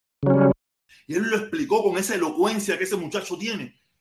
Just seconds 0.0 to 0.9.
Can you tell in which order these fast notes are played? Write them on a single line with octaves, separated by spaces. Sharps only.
C#3 F#3 C#4 G3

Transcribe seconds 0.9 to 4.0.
y él lo explicó con esa elocuencia que ese muchacho tiene,